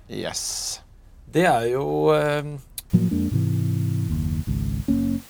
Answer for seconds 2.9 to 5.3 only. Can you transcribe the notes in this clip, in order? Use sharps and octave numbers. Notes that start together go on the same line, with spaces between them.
A2 F3 F#3 A#3
F2 G#3 A#3 D4
G#2 C3 E3
F#1 D#2
G#1 C#2
F#1 A#2 A#3 C#4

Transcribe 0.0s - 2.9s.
Yes. Det er jo eh,